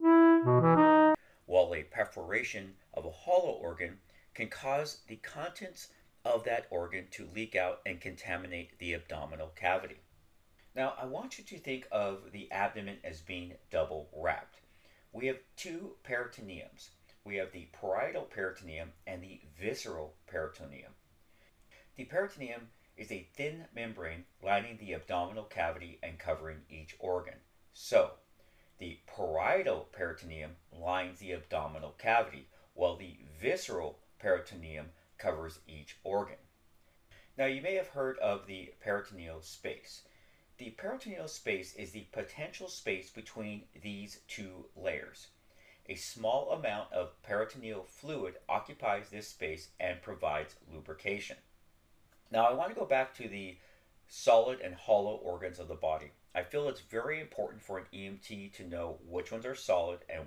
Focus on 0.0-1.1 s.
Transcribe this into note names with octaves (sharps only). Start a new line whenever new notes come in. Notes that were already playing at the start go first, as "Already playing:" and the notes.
E4
B2
E3
D#4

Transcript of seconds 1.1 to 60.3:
while a perforation of a hollow organ can cause the contents of that organ to leak out and contaminate the abdominal cavity. Now, I want you to think of the abdomen as being double wrapped. We have two peritoneums. We have the parietal peritoneum and the visceral peritoneum. The peritoneum is a thin membrane lining the abdominal cavity and covering each organ. So, the parietal peritoneum lines the abdominal cavity, while the visceral peritoneum covers each organ. Now, you may have heard of the peritoneal space. The peritoneal space is the potential space between these two layers. A small amount of peritoneal fluid occupies this space and provides lubrication. Now, I want to go back to the solid and hollow organs of the body. I feel it's very important for an EMT to know which ones are solid and